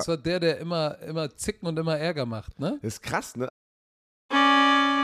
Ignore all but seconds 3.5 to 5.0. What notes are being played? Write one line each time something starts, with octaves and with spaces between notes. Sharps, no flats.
C#4 D5